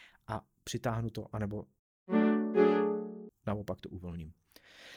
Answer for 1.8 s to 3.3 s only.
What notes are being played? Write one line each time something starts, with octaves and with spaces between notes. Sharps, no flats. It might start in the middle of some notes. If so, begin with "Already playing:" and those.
F#3 A3 D4
F#3 A3 D4 G#4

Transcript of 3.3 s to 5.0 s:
naopak to uvolním.